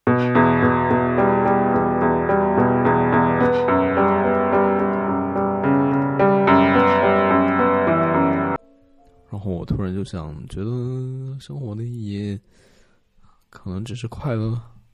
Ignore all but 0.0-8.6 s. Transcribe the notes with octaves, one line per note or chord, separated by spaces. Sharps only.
B2
E2
B2
B2
G3
G3
E2
E2
G3
B2
E2
E2
B3
F#2
G3
B3
G3
G3
F#2
G3
C#3
C#3
G3
F#2
B3
G3
F#2
B3
E3
F#2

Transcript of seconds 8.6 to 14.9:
然后我突然就想，觉得生活的意义可能只是快乐。